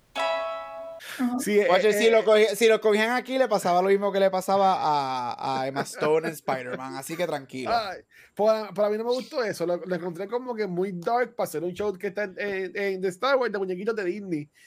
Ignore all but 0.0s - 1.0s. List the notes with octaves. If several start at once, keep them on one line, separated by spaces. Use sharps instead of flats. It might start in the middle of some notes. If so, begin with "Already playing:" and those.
C#4 E5 B5